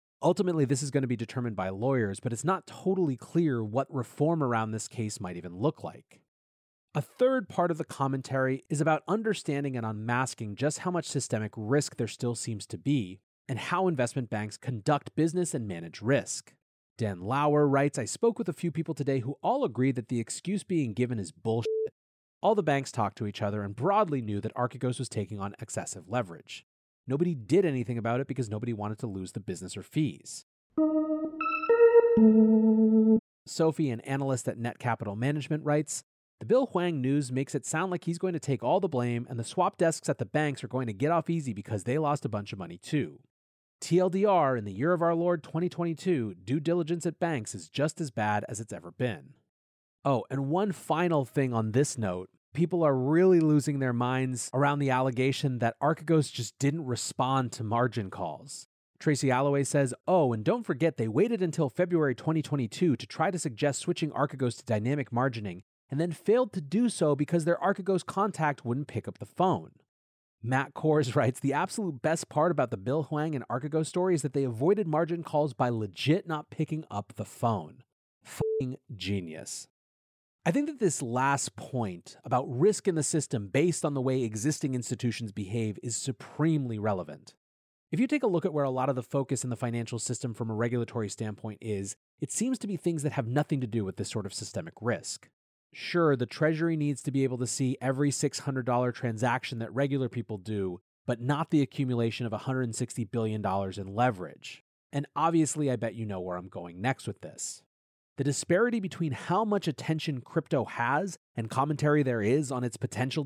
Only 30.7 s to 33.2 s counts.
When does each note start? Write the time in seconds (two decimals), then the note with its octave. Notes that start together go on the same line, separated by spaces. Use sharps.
30.78 D#4
31.40 E6
31.69 A#4
32.17 A3